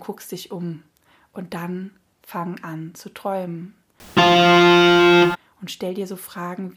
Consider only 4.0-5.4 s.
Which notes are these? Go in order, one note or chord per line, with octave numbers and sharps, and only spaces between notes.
F3 F4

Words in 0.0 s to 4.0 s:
guckst dich um. Und dann fang an zu träumen